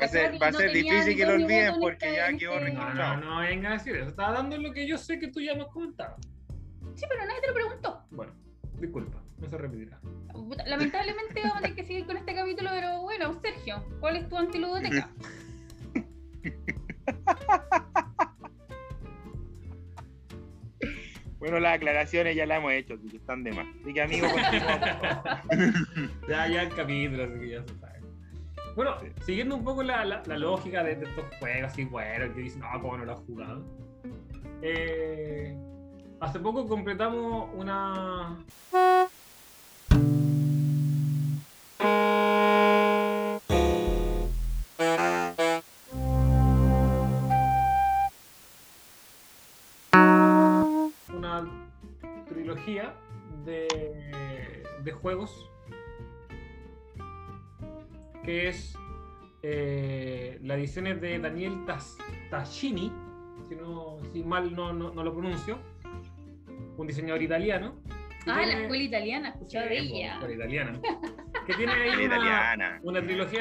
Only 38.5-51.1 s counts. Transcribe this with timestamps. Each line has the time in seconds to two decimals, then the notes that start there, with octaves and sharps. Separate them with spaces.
38.74 F#4
39.91 B2 D3
41.80 G#3 A#4
43.50 C#2 G#2 B2 F3
43.87 E1
44.79 E3
44.97 F2
45.39 E3
45.89 C2 C4
47.30 G5
49.93 F#3 D#4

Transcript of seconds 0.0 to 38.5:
cachaba. Va a ser, difícil que lo olviden porque ya quedó este No, no, no, venga a decir eso. Estaba dando lo que yo sé que tú ya me has comentado. Sí, pero nadie te lo preguntó. Bueno, disculpa, no se repetirá. Lamentablemente vamos a tener que seguir con este capítulo, pero bueno, Sergio, ¿cuál es tu antiludoteca? Bueno, las aclaraciones ya las hemos hecho, así que están de más. Así que, amigo, ya, ya el capítulo, así que ya se sabe. Bueno, siguiendo un poco la, la, lógica de, estos juegos, así, bueno, que dicen, no, ¿cómo no lo has jugado? Eh, Hace poco completamos una,